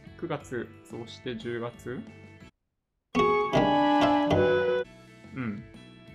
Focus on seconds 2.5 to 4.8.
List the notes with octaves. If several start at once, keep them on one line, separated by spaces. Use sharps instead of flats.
B3 F#4 G#4 C#6
C3 D#3 G3 D4 G#5 B5
F4 C5 E5
G2 D#3 F#3 B4